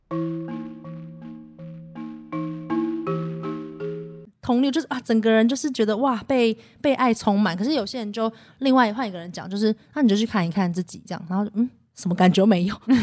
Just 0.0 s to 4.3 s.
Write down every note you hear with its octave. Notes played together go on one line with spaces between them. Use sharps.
E3 E4
A#3 D#4
E3
A#3 D#4
E3
A#3 D#4
E3 D#4
A#3 D#4 E4
E3 G4
A#3 D#4 G4
E3 G#4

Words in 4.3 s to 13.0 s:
同理，就是啊，整个人就是觉得哇，被被爱充满。可是有些人就另外换一个人讲，就是那你就去看一看自己这样，然后嗯，什么感觉没有？